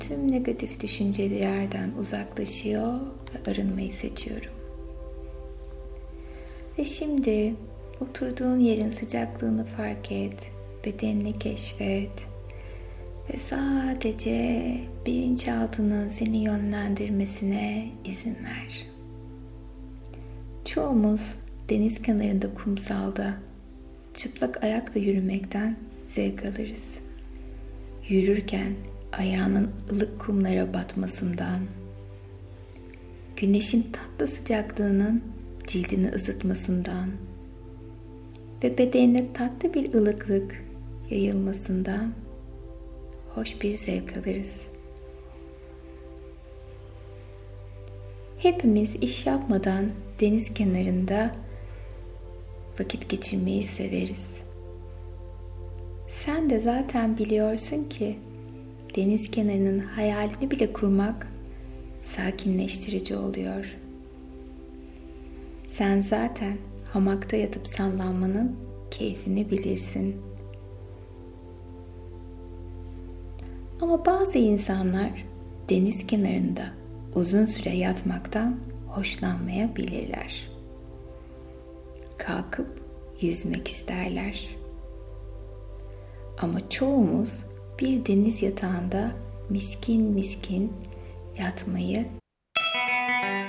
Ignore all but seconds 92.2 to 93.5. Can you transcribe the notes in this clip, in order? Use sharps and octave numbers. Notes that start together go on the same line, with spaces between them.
E5
B3
B3
B3
G3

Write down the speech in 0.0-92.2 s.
tüm negatif düşüncelerden uzaklaşıyor ve arınmayı seçiyorum. Ve şimdi oturduğun yerin sıcaklığını fark et, bedenini keşfet ve sadece bilinçaltının seni yönlendirmesine izin ver. Çoğumuz deniz kenarında kumsalda çıplak ayakla yürümekten zevk alırız. Yürürken ayağının ılık kumlara batmasından, güneşin tatlı sıcaklığının cildini ısıtmasından ve bedenine tatlı bir ılıklık yayılmasından hoş bir zevk alırız. Hepimiz iş yapmadan deniz kenarında vakit geçirmeyi severiz. Sen de zaten biliyorsun ki deniz kenarının hayalini bile kurmak sakinleştirici oluyor. Sen zaten hamakta yatıp sallanmanın keyfini bilirsin. Ama bazı insanlar deniz kenarında uzun süre yatmaktan hoşlanmayabilirler. Kalkıp yüzmek isterler. Ama çoğumuz bir deniz yatağında miskin miskin yatmayı